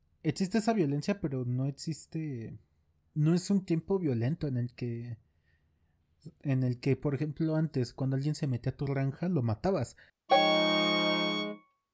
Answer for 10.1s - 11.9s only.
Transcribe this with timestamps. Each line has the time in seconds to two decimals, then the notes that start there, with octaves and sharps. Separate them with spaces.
10.31 F3 G#3 D#4 C#5 G5 C#6